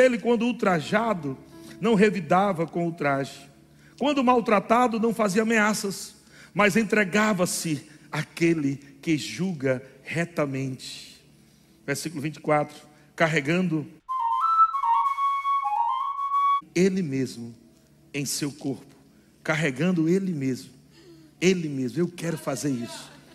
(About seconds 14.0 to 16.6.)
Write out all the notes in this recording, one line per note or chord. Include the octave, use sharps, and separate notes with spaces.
C6
A#5
C6
E6
C#6
A#5
C#6
C#6
G#5
A#5
C6
C#6
C#6
C#6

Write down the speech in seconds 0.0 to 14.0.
ele, quando ultrajado, não revidava com ultraje. Quando maltratado, não fazia ameaças, mas entregava-se àquele que julga retamente. Versículo 24: carregando